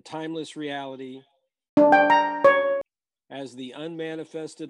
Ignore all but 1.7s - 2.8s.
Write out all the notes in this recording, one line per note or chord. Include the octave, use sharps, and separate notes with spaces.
D4
G5
A#5
C#5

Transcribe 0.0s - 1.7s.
timeless reality